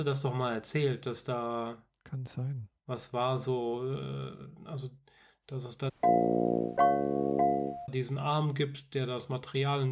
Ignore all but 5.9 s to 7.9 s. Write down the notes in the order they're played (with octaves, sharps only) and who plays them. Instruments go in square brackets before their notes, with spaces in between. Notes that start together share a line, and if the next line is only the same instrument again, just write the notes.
[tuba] A#1 [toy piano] F5
[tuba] C#2 [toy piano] C#5 F5 C#6
[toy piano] F5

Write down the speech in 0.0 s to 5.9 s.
das doch mal erzählt, dass da. Kann sein. Was war so, äh, also, dass es da